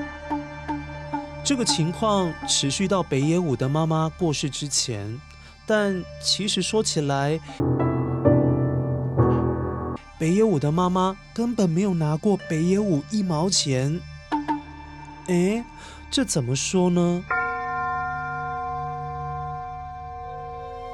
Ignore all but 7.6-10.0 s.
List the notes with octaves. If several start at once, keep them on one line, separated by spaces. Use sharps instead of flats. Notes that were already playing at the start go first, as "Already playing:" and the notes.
Already playing: F1 E2 B2 D4
E4 E5
F1 E2 B2 D4 D5
E1 E2 B2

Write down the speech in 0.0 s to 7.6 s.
这个情况持续到北野武的妈妈过世之前，但其实说起来，